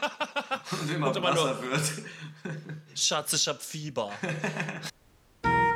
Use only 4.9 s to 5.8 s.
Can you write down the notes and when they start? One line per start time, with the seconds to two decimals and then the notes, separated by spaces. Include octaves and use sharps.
5.44 B1 E2 A#4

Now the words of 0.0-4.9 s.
Und immer Und immer wird. Schatz, ich hab Fieber.